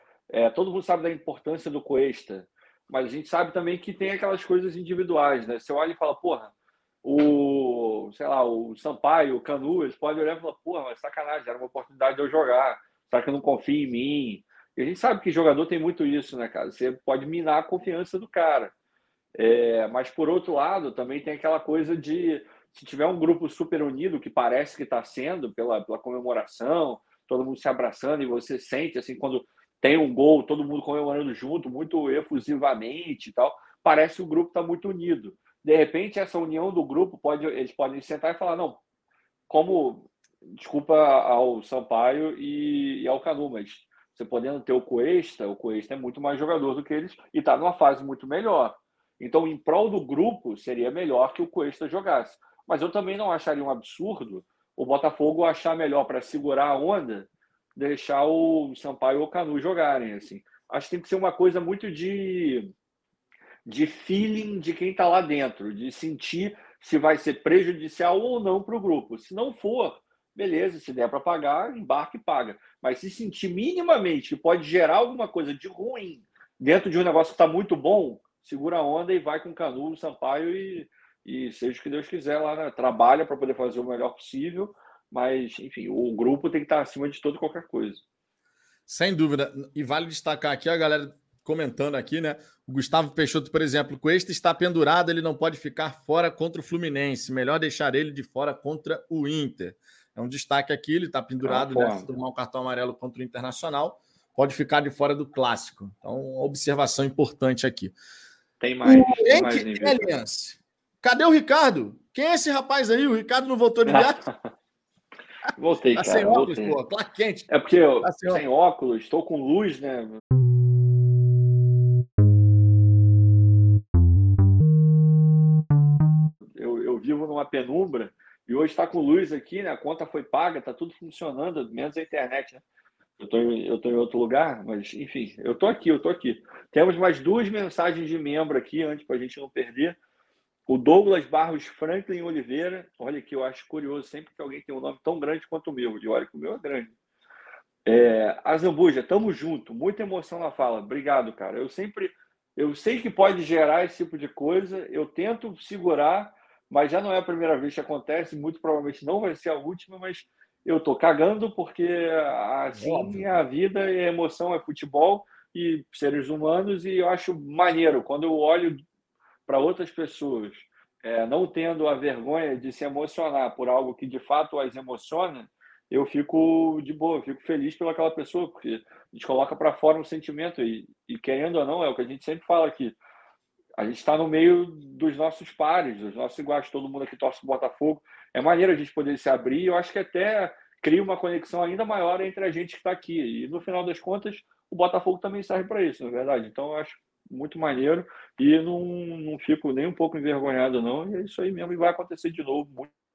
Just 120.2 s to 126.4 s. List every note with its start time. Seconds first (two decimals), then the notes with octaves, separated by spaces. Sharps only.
120.31 C3
120.42 B2
122.18 G#2
123.94 F2
124.16 G2
124.38 G2
124.60 D#3
125.70 D3
126.00 D#3